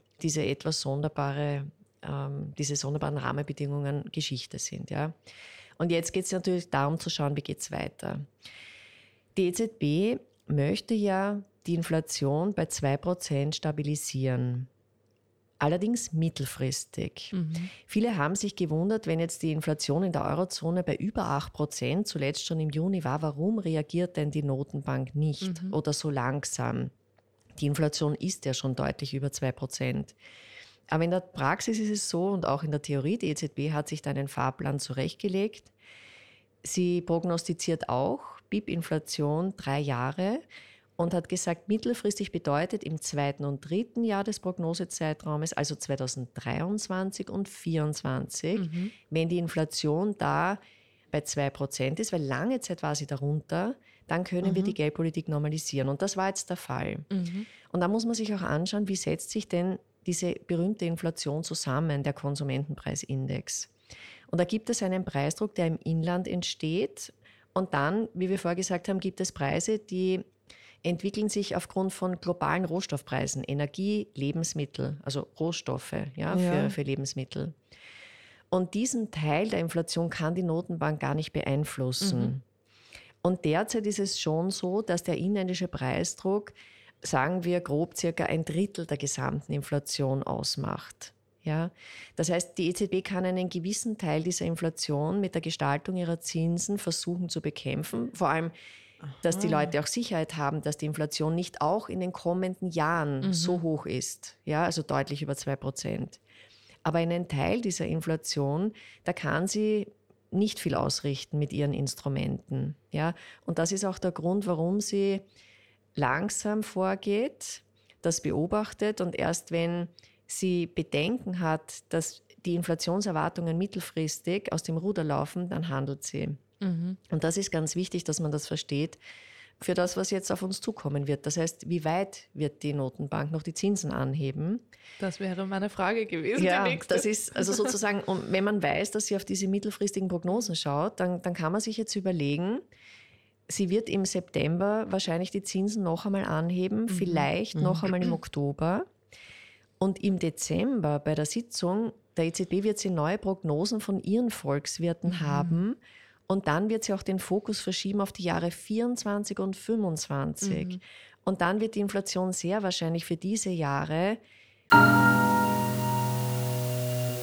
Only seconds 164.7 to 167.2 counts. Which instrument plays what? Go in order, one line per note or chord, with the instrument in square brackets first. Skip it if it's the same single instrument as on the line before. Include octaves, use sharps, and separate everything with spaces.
[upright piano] G2 G#3 [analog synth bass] B2 [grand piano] A#5 [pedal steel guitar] F6